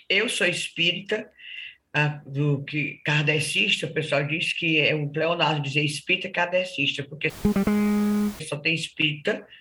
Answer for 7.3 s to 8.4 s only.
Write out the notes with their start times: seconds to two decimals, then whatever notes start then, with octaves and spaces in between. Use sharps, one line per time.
7.45 G#3
7.56 G3
7.67 G#3